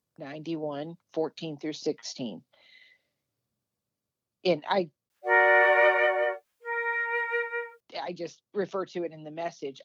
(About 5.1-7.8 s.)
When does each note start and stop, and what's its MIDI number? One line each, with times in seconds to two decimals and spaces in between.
5.24 6.31 66
5.24 6.31 70
5.24 6.31 74
5.24 6.31 78
6.62 7.69 70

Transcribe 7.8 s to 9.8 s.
I just refer to it in the message.